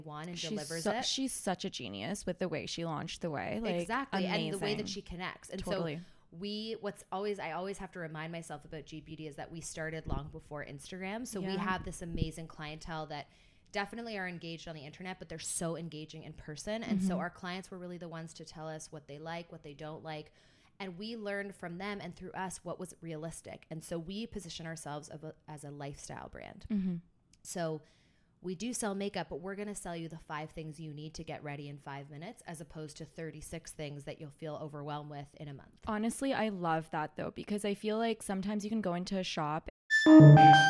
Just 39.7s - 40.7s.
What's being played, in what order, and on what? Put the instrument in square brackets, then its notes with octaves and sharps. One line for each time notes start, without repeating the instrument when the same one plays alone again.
[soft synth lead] A6
D#4
D3
G5
G6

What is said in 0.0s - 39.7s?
want and She's, delivers so, it. she's such a genius with the way she launched the way. Like, exactly and the way that she connects and Totally. so we what's always i always have to remind myself about Gee Beauty is that we started long before instagram. So we have this amazing clientele that definitely are engaged on the internet but they're so engaging in person. And Mm-hmm. so our clients were really the ones to tell us what they like what they don't like. And we learned from them and through us what was realistic. And so we position ourselves a, as a lifestyle brand. Mm-hmm. so we do sell makeup, but we're going to sell you the five things you need to get ready in five minutes as opposed to 36 things that you'll feel overwhelmed with in a month. Honestly, I love that though because I feel like sometimes you can go into a shop